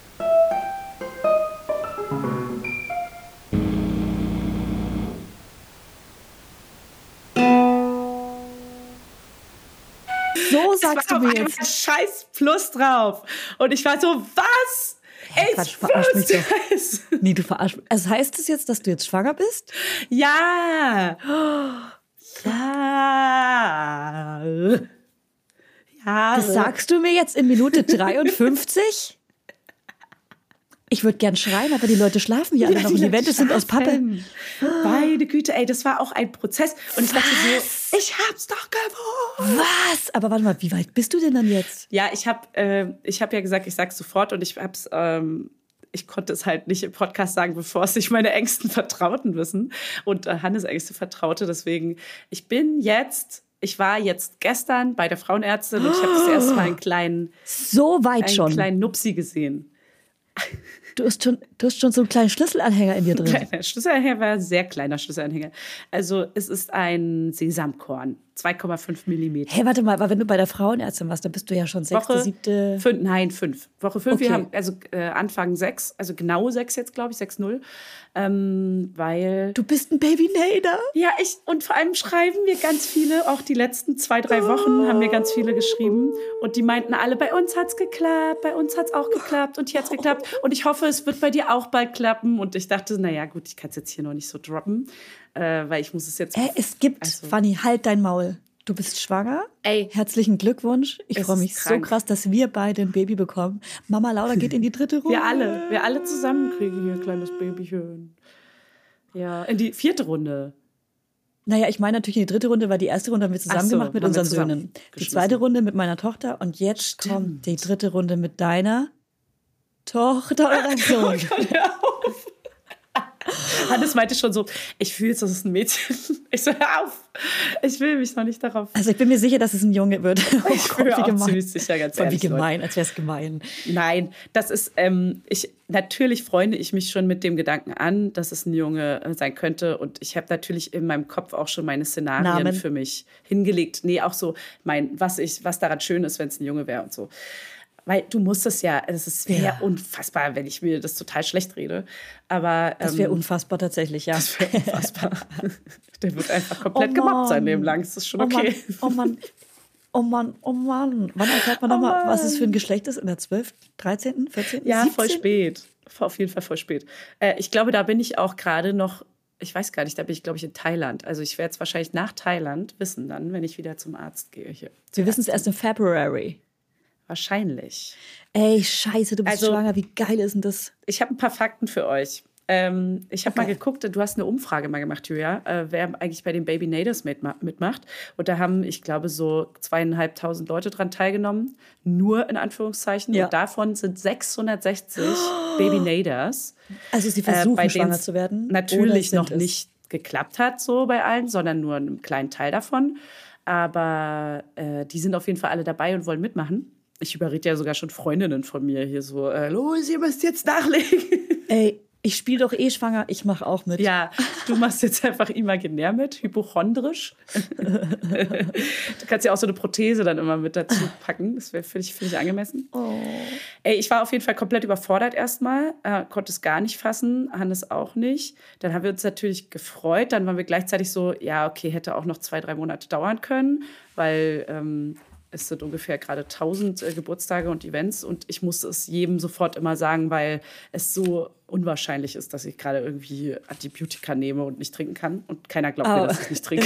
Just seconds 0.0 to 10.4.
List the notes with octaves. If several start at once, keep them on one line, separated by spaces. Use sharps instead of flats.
E5
G5
C5
D#5
D5
E6
G#4
C#3
B2
B2
D7
F5
A#1 F2 G#2
B3 A5
F#5